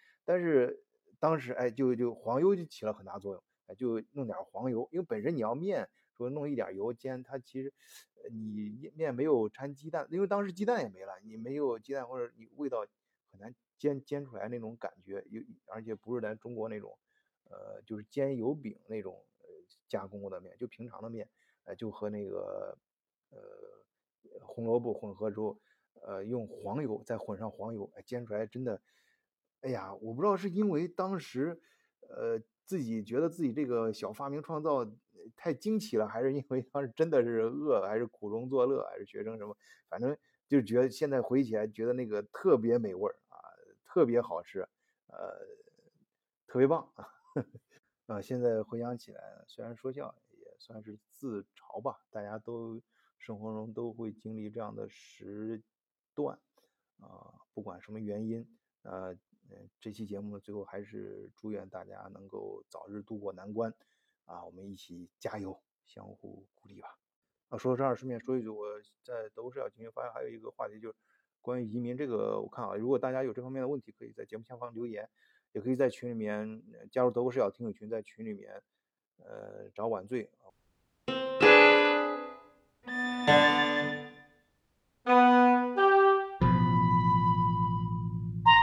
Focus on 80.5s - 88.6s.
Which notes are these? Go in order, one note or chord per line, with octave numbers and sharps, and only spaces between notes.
C4
D4 G#4 B4 E5
B3 A6
D3
B3
G4
A1 B2 F3 B5
A#5 C6